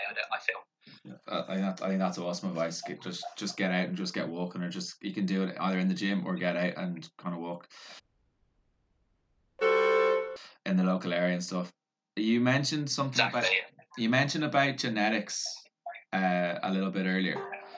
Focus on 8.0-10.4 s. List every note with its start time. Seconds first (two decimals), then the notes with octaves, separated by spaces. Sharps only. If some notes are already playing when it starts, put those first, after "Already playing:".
9.61 G3 F#4 A4 C5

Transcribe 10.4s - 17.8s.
in the local area and stuff. You mentioned something exactly. about you mentioned about genetics uh, a little bit earlier.